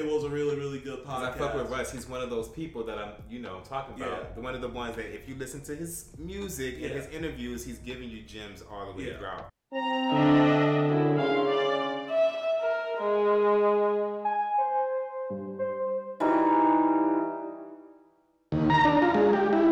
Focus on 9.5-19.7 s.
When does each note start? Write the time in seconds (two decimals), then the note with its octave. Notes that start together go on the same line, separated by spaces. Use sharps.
9.73 C4 A#5
10.12 D3 D4 D#5 E5
10.89 F#2 E4
11.17 C#3 F5 C6
11.46 D5
12.10 E5
12.62 A#4
12.98 G#3
14.25 G#5
14.58 C5
15.30 G2
15.59 C5
16.20 E3 G3 D#4 F#4
18.52 D#2
18.70 A#5
18.85 D4
19.02 F4
19.14 G#3
19.33 G4
19.53 E4